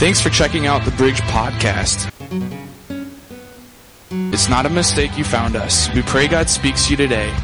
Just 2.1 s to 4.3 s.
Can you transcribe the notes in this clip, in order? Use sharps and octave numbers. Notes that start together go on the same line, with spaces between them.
C#3
F#3
B2
C#3
C#4
B3
F#3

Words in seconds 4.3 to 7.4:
It's not a mistake you found us. We pray God speaks to you today.